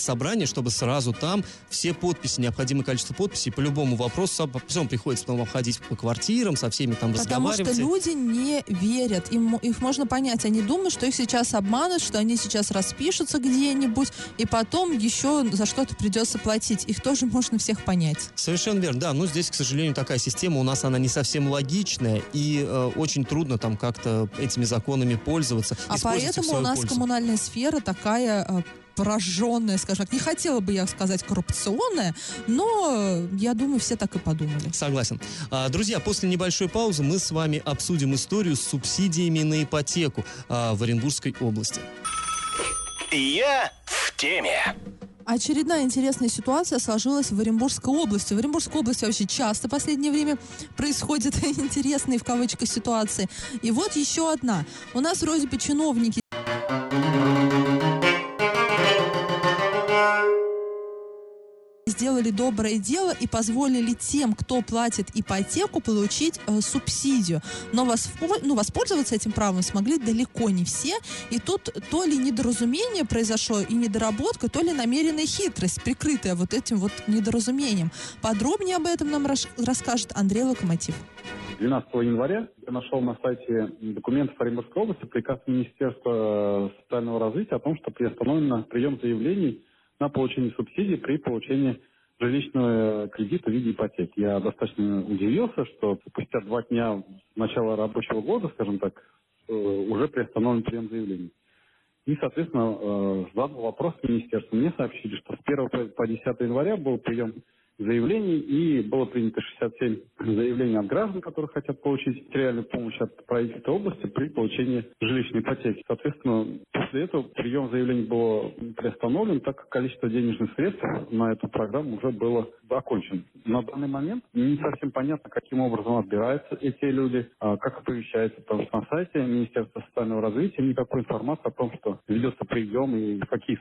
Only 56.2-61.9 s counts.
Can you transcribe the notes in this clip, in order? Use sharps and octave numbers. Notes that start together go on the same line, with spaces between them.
A#2
A#2
C3
C#3
D#3
C#3
C3
C#3
C#3
C#3
C#3
D#3
F3
G#3
A#3
G#3
F3
G3
F3
F3
F3
F3
G3
G#3
G#3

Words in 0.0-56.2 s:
собрание, чтобы сразу там все подписи, необходимое количество подписей по любому вопросу, всем приходится потом обходить по квартирам, со всеми там Потому что разговаривать. люди не верят. Им, их можно понять. Они думают, что их сейчас обманут, что они сейчас распишутся где-нибудь, и потом еще за что-то придется платить. Их тоже можно всех понять. Совершенно верно, да. Но здесь, к сожалению, такая система у нас, она не совсем логичная, и э, очень трудно там как-то этими законами пользоваться. А поэтому у нас пользу. коммунальная сфера такая пораженная, скажем так. Не хотела бы я сказать коррупционная, но э, я думаю, все так и подумали. Согласен. А, Друзья, после небольшой паузы мы с вами обсудим историю с субсидиями на ипотеку а, в Оренбургской области. Я в теме. Очередная интересная ситуация сложилась в Оренбургской области. В Оренбургской области вообще часто в последнее время происходят интересные в кавычках ситуации. И вот еще одна. У нас вроде бы чиновники